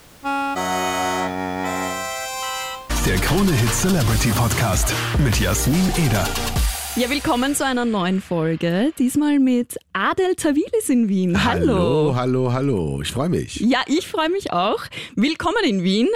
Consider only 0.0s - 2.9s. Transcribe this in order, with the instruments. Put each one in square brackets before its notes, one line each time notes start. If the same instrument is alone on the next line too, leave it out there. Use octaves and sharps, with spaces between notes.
[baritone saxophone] C#4
[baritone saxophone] F#2 [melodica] F#3 E5 [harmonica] D#5 F#5 D#6
[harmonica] C5 G5 C6 [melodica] E5
[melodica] B5 E6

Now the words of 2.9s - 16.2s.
der Krone Hit Celebrity Podcast mit Jasmin Eder. Ja, willkommen zu einer neuen Folge. Diesmal mit Adel Tavilis in Wien. Hallo, hallo, hallo. Ich freue mich. Ja, ich freue mich auch. Willkommen in Wien.